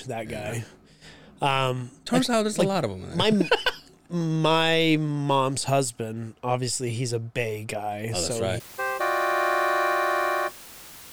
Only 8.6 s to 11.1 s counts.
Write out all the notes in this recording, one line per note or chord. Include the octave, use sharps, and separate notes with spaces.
G4 C5
F4 F#4 D5 D#5 G5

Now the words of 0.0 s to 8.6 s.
That guy. Um, Turns out there's a lot of them. my my mom's husband obviously he's a bay guy Oh, so right.